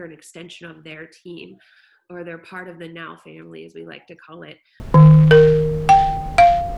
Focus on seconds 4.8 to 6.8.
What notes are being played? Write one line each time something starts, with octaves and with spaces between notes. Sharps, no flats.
D#3
A#4
G5
F5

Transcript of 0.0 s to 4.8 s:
an extension of their team or they're part of the now family, as we like to call it.